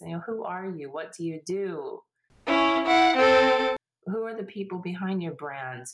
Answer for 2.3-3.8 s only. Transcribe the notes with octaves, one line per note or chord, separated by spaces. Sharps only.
C#4 E4
E4 F#5
C4 A4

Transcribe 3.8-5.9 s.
Who are the people behind your brand?